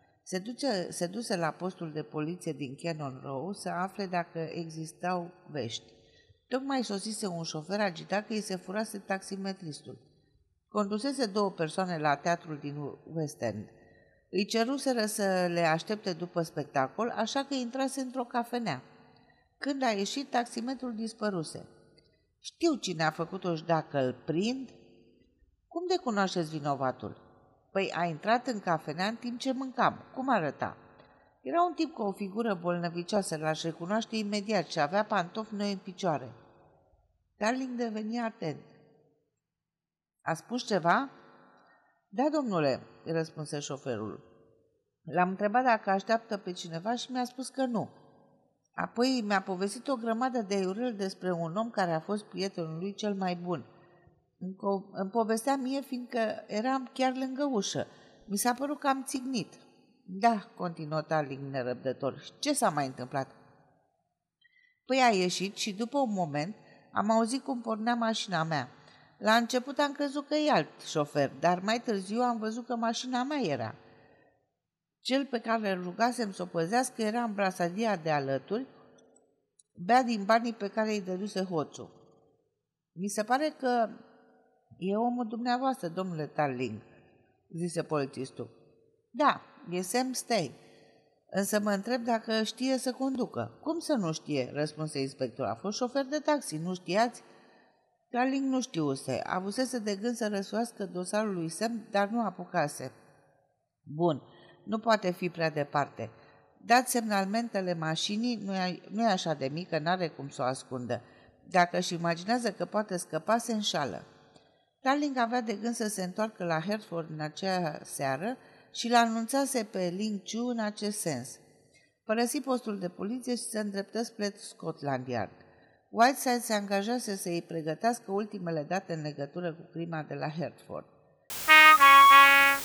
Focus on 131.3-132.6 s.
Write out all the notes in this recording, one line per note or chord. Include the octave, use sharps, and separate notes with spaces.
D#4 D#6
D#6
C#4 C#6
C#4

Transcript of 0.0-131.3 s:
Se, duce, se duse la postul de poliție din Cannon Row să afle dacă existau vești. Tocmai sosise un șofer agitat că îi se furase taximetristul. Condusese două persoane la teatrul din West End. Îi ceruseră să le aștepte după spectacol, așa că intrase într-o cafenea. Când a ieșit, taximetrul dispăruse. Știu cine a făcut-o și dacă îl prind. Cum de cunoașteți vinovatul? Păi a intrat în cafenea în timp ce mâncam. Cum arăta? Era un tip cu o figură bolnăvicioasă, l-aș recunoaște imediat și avea pantofi noi în picioare. Darling deveni atent. A spus ceva?" Da, domnule," răspunse șoferul. L-am întrebat dacă așteaptă pe cineva și mi-a spus că nu. Apoi mi-a povestit o grămadă de iurel despre un om care a fost prietenul lui cel mai bun. Îmi povestea mie fiindcă eram chiar lângă ușă. Mi s-a părut că am țignit. Da, continuă Tarling nerăbdător. Ce s-a mai întâmplat? Păi a ieșit și după un moment am auzit cum pornea mașina mea. La început am crezut că e alt șofer, dar mai târziu am văzut că mașina mea era. Cel pe care îl rugasem să o păzească era în brasadia de alături, bea din banii pe care îi dăduse hoțul. Mi se pare că e omul dumneavoastră, domnule Tarling, zise polițistul. Da, e Sam Stay. Însă mă întreb dacă știe să conducă. Cum să nu știe? răspunse inspectorul. A fost șofer de taxi, nu știați? Darling nu știuse. Avusese de gând să răsuiască dosarul lui Sam, dar nu apucase. Bun, nu poate fi prea departe. Dați semnalmentele mașinii, nu e, nu e așa de mică, n-are cum să o ascundă. Dacă își imaginează că poate scăpa, se înșală. Darling avea de gând să se întoarcă la Hertford în acea seară și l anunțase pe Ling Chu în acest sens. Părăsi postul de poliție și se îndreptă spre Scotland Yard. Whiteside se angajase să îi pregătească ultimele date în legătură cu crima de la Hertford.